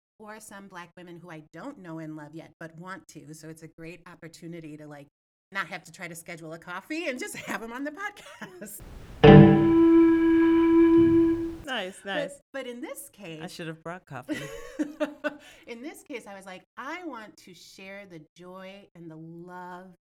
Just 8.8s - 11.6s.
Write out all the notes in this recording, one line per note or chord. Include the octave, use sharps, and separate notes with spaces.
D3 G3 E4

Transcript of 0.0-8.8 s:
or some Black women who I don't know and love yet, but want to. So it's a great opportunity to like not have to try to schedule a coffee and just have them on the podcast.